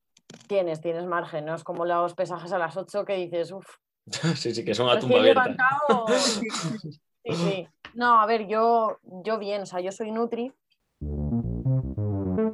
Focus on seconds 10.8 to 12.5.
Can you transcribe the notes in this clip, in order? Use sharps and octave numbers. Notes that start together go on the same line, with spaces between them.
D2
D2
A#2
A#1
C3
C2
G#2
G2
F#2
A3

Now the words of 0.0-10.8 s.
Tienes, tienes margen, ¿no? Es como los pesajes a las 8 que dices, uff. sí, sí, que son a tumba abierta. sí, sí. No, a ver, yo, yo bien, o sea, yo soy Nutri,